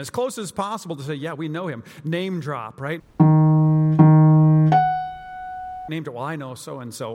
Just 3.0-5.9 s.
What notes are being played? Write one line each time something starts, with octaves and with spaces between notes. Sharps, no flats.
D#3
D#3
F#5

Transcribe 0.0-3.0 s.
as close as possible to say, Yeah, we know him. Name drop, right?